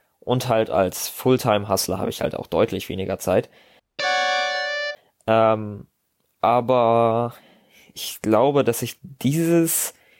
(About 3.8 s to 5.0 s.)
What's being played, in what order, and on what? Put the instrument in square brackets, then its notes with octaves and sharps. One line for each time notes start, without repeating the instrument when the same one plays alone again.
[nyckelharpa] C#5 F#5 [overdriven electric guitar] D5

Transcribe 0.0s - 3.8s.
und halt als Fulltime-Hustler habe ich halt auch deutlich weniger Zeit.